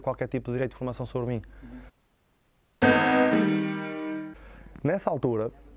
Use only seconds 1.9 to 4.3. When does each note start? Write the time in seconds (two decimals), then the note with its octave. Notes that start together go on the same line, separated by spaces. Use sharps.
2.82 G#1 B3 C4 D#5 G6
3.31 D#3 G3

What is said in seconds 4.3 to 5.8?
Nessa altura,